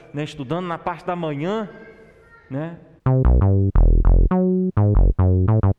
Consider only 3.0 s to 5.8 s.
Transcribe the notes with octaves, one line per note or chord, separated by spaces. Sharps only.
C3
B1
G2
E1
F1
F#3
G#2
F#1
F#2
A2
G2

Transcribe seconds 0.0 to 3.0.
né, estudando na parte da manhã, né?